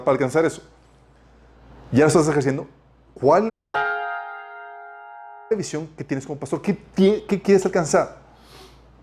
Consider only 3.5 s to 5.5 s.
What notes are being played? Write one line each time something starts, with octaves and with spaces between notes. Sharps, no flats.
G#4 F5 G5 A#5